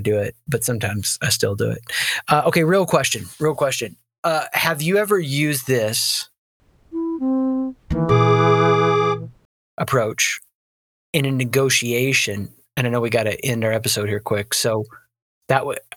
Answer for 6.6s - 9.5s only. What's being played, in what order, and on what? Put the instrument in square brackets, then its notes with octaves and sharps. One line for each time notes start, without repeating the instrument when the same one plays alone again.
[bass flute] E4
C4
[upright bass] D#3 A#3 [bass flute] E3
[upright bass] A#2 [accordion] G#4 D6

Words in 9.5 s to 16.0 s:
approach in a negotiation and I know we got to end our episode here quick. So that w-